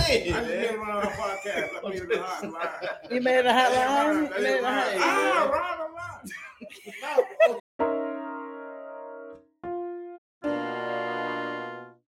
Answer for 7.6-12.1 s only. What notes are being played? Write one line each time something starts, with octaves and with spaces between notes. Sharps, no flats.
C#4 D#4 A#4 E5 A#5 C6
F4
B2 A#3 D4 F4